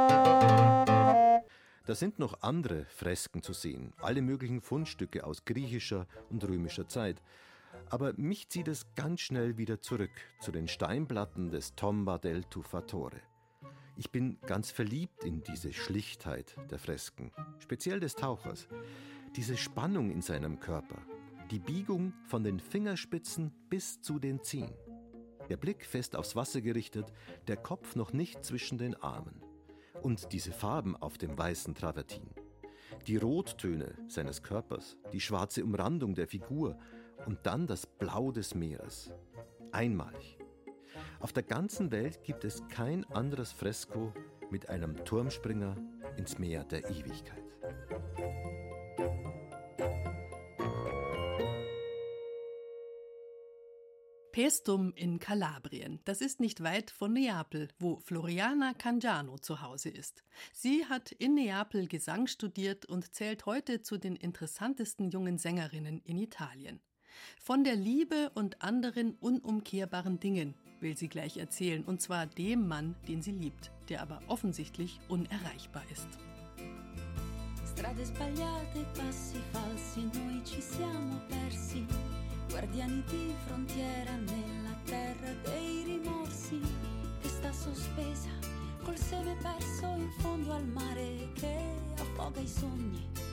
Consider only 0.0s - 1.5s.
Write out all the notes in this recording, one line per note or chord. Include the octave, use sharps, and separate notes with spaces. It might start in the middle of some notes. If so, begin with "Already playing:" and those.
Already playing: C4
D3
E3
A#2
A2
A#2
A2 C4
A3
A#3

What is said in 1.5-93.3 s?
Da sind noch andere Fresken zu sehen, alle möglichen Fundstücke aus griechischer und römischer Zeit. Aber mich zieht es ganz schnell wieder zurück zu den Steinplatten des Tomba del Tuffatore. Ich bin ganz verliebt in diese Schlichtheit der Fresken, speziell des Tauchers, diese Spannung in seinem Körper, die Biegung von den Fingerspitzen bis zu den Zehen. Der Blick fest aufs Wasser gerichtet, der Kopf noch nicht zwischen den Armen. Und diese Farben auf dem weißen Travertin. Die Rottöne seines Körpers, die schwarze Umrandung der Figur und dann das Blau des Meeres. Einmalig. Auf der ganzen Welt gibt es kein anderes Fresko mit einem Turmspringer ins Meer der Ewigkeit. Pestum in Kalabrien. Das ist nicht weit von Neapel, wo Floriana Cangiano zu Hause ist. Sie hat in Neapel Gesang studiert und zählt heute zu den interessantesten jungen Sängerinnen in Italien. Von der Liebe und anderen unumkehrbaren Dingen will sie gleich erzählen, und zwar dem Mann, den sie liebt, der aber offensichtlich unerreichbar ist. Strade sbagliate, passi falsi, noi ci siamo persi. guardiani di frontiera nella terra dei rimorsi che sta sospesa col seme perso in fondo al mare che affoga i sogni